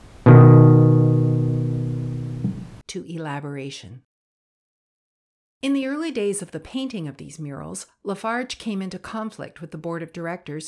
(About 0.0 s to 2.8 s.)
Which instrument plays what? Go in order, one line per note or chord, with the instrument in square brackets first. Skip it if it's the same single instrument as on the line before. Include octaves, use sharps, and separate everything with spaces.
[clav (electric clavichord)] B2 D#3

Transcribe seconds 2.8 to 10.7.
to elaboration. In the early days of the painting of these murals, La Farge came into conflict with the board of directors